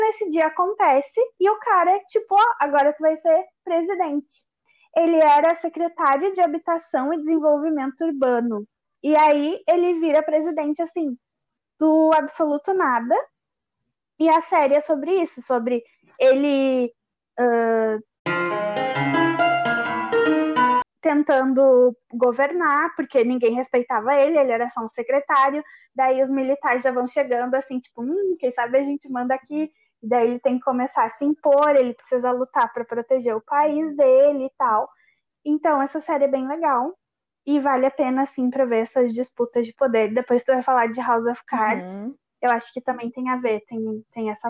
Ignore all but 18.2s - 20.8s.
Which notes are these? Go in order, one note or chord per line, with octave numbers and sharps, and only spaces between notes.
F3
G#3
C4
C#3
E4
F5
A#3
A2
A#4
D#4
B3